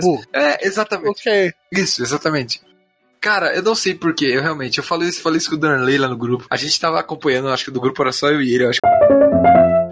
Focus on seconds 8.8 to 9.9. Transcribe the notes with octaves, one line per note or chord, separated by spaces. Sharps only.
F5
E5
D5
C#4 C#5
D5
F2 E5
F5
F3 E5